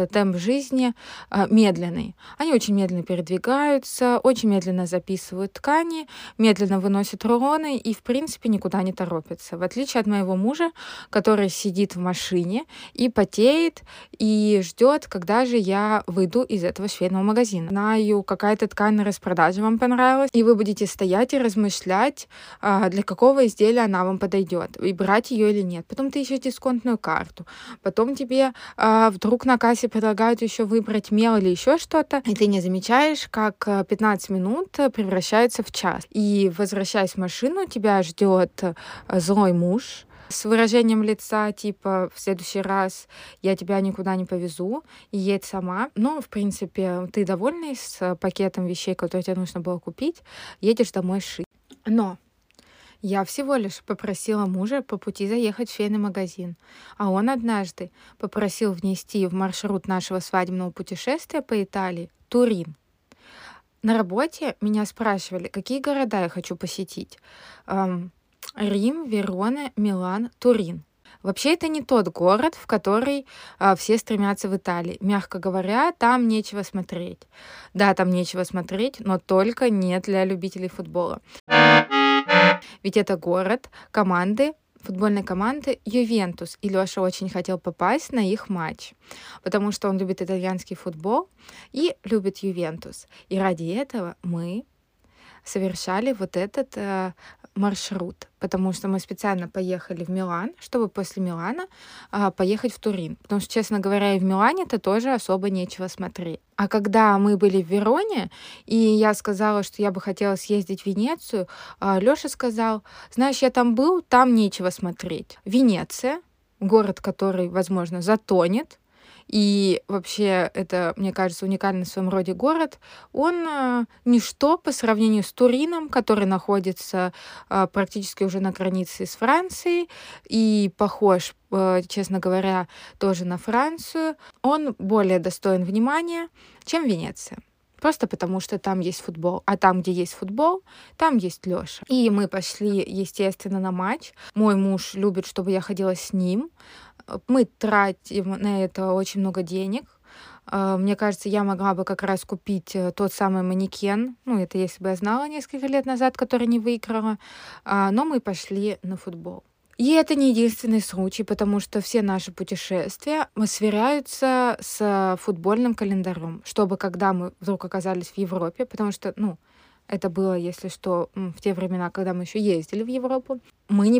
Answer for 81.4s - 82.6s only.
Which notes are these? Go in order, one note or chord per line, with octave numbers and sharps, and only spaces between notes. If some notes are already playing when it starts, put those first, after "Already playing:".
D#3 A#3 B3 D#4 B4 D5
C#4 G#4
F3 F#3 D4 B4 D5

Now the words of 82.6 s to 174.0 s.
Ведь это город команды футбольной команды Ювентус. И Леша очень хотел попасть на их матч, потому что он любит итальянский футбол и любит Ювентус. И ради этого мы совершали вот этот э, маршрут, потому что мы специально поехали в Милан, чтобы после Милана э, поехать в Турин. Потому что, честно говоря, и в Милане-то тоже особо нечего смотреть. А когда мы были в Вероне, и я сказала, что я бы хотела съездить в Венецию, э, Лёша сказал, знаешь, я там был, там нечего смотреть. Венеция, город, который, возможно, затонет, и вообще это, мне кажется, уникальный в своем роде город. Он э, ничто по сравнению с Турином, который находится э, практически уже на границе с Францией и похож, э, честно говоря, тоже на Францию. Он более достоин внимания, чем Венеция. Просто потому, что там есть футбол. А там, где есть футбол, там есть Лёша. И мы пошли, естественно, на матч. Мой муж любит, чтобы я ходила с ним. Мы тратим на это очень много денег. А, мне кажется, я могла бы как раз купить э, тот самый манекен. Ну, это если бы я знала несколько лет назад, который не выиграла. А, но мы пошли на футбол. И это не единственный случай, потому что все наши путешествия сверяются с футбольным календарем, чтобы когда мы вдруг оказались в Европе, потому что, ну, это было, если что, в те времена, когда мы еще ездили в Европу, мы не